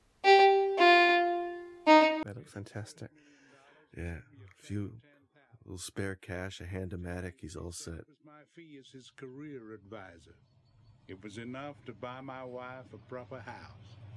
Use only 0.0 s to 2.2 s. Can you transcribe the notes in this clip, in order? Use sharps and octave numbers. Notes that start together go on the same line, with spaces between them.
G4
F4
D#4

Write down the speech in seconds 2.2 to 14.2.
That looks fantastic. Yeah, a few little spare cash, a Handomatic. He's all set. my fee as his career advisor. It was enough to buy my wife a proper house